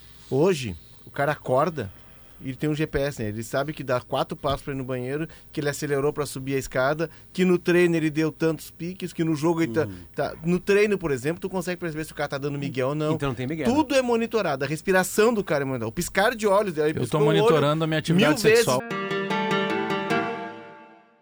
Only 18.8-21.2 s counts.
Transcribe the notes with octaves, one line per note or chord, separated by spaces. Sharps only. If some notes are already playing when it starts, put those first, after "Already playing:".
Already playing: A#3
G3
G3
G3 A3
G3
A2
G3
A2 A#3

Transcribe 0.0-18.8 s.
hoje, o cara acorda ele tem um GPS, né? Ele sabe que dá quatro passos para ir no banheiro, que ele acelerou para subir a escada, que no treino ele deu tantos piques, que no jogo ele tá, Uhum. tá- No treino, por exemplo, tu consegue perceber se o cara tá dando miguel ou não. Então não tem Miguel. Tudo é monitorado. A respiração do cara é monitorada. O piscar de olhos. ele Eu tô monitorando a minha atividade mil vezes sexual.